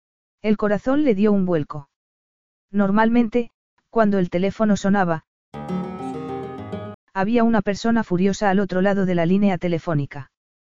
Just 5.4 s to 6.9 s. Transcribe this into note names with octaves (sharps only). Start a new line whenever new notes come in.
D2
F#3
F#3
C3
D#3
C3
G#3
G#2
G#3